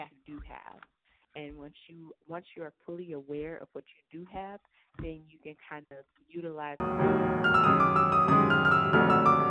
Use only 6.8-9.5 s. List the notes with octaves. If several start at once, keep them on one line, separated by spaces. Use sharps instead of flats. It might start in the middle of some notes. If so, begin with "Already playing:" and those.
Already playing: E1 D#2 D#3 F#3 A#3 D#6
E1 D#2 D#3 F#3 A#3
F6
E6
F#2 D#3 G#3 D#6
D6
E6
D#6
F#2 D#3 G#3 D#6
F6
F6
E6
F1 F2 D3 F#3 A3 F6
E6
D6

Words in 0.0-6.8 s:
yeah. you do have. And once you once you are fully aware of what you do have, then you can kind of utilize